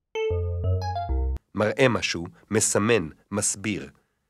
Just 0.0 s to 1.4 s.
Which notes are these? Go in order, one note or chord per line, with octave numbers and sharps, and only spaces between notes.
A4
F2
F#2
G#5
F5
C2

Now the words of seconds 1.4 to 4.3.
מראה משהו, מסמן, מסביר.